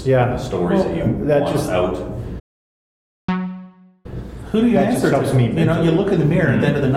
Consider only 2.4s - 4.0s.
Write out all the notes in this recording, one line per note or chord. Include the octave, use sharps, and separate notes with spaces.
F#3